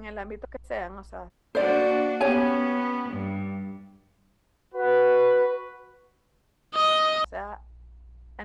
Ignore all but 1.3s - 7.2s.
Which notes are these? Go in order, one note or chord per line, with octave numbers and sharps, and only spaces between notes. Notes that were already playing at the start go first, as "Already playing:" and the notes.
A#3 D4 F#4 C5 D5
B3 C#4 G4 C#5 G#5
G2
F#4 B4
D#5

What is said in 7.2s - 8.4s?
sea a